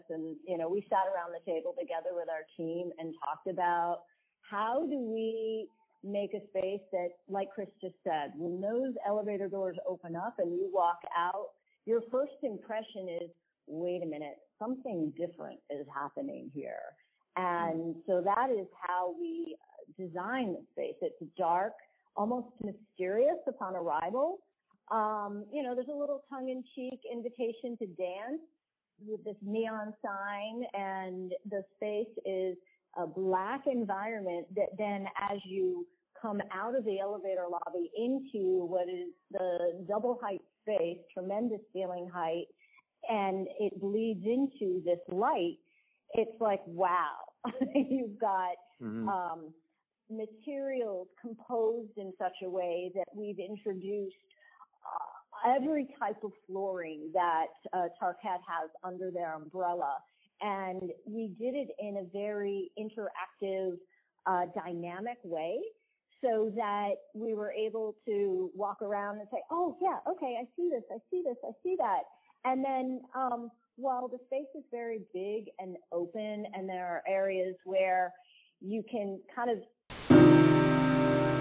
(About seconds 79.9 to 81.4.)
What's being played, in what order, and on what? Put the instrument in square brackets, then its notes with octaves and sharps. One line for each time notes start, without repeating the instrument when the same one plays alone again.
[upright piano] C3 D#3 F3 D4 D#4